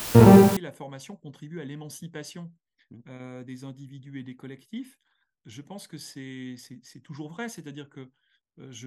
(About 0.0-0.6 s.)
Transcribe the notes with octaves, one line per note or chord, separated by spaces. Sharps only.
A#2
A2
G3